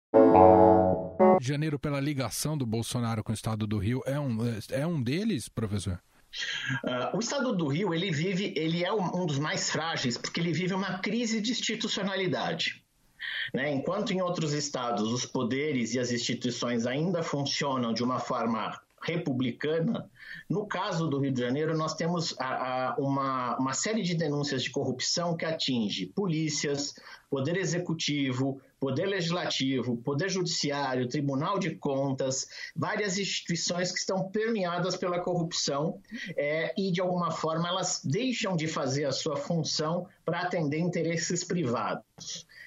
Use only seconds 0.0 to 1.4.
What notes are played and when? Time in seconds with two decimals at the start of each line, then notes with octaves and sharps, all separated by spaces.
0.14 A2 C4 C#4 A4
0.35 F#2 C#5
1.20 F#3 G#3 C#5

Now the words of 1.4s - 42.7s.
de Janeiro, pela ligação do Bolsonaro com o estado do Rio, é um, é um deles, professor? Uh, o estado do Rio, ele vive, ele é um dos mais frágeis porque ele vive uma crise de institucionalidade. Né? Enquanto em outros estados os poderes e as instituições ainda funcionam de uma forma republicana, no caso do Rio de Janeiro, nós temos a, a, uma, uma série de denúncias de corrupção que atinge polícias, poder executivo, poder legislativo, poder judiciário, tribunal de contas, várias instituições que estão permeadas pela corrupção é, e, de alguma forma, elas deixam de fazer a sua função para atender interesses privados.